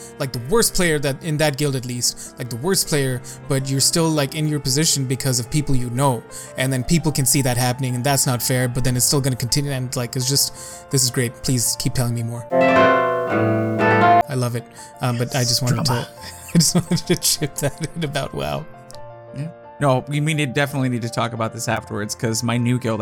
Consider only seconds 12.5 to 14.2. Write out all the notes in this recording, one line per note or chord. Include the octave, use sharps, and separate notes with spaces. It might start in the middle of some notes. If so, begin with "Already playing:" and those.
Already playing: C3 F3 C4
E5
D5
B2 B3 C5
A2 G3 B3
A2 G3 B3 A4
G4
F4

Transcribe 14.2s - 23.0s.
I love it. Um, but i just wanted to i just wanted to chip that in about wow. Yeah. No, we we need definitely need to talk about this afterwards because my new guild